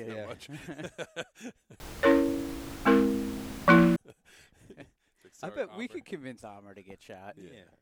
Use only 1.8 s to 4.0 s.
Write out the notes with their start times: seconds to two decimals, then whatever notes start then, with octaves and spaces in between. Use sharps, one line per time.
2.03 C#4 E4 A#4 C#5
2.85 G#3 C4 E4 A#4
3.68 F3 A#3 E4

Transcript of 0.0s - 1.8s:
you Yeah. very much.